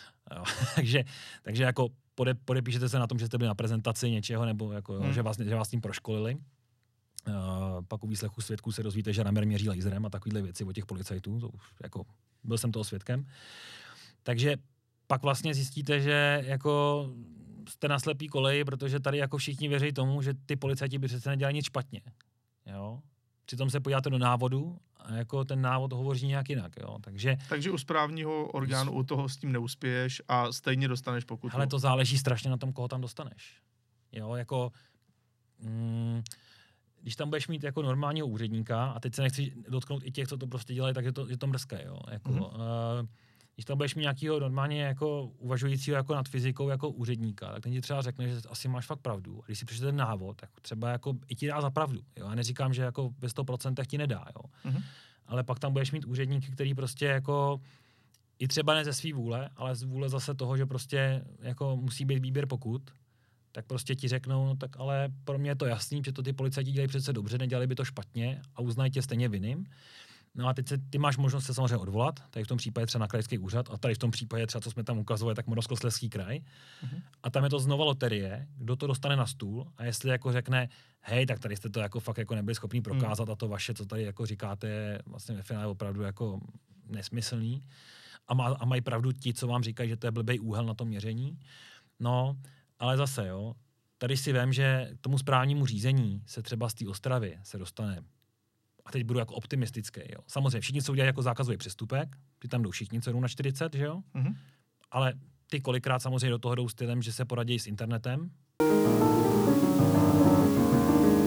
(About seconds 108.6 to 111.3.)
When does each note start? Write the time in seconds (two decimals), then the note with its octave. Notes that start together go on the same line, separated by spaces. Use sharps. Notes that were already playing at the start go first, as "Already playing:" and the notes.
Already playing: D#3 A#4
108.70 G#3
108.85 A#1
109.01 G#2 A4
109.17 D#3
109.24 G4
109.32 G#3
109.47 D3 C#4
109.63 F#3
109.79 G#1
109.94 F#2 D4
110.09 D3
110.21 C#4
110.25 F#3 D4
110.40 G#3 C#4
110.56 D#2
110.72 D#2
110.88 D#3 D4
111.03 G#3